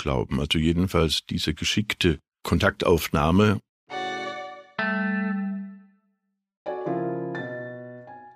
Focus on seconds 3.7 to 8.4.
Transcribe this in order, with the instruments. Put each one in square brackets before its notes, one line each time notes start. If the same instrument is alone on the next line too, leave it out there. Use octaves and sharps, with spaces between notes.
[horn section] A2 C#3 F#4 [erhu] D5 [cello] F#5
[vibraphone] G3 [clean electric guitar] A3
[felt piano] F#4 A4 D5 G#5
C#3 F3 E4 F4 A#4
B2 A6
G#5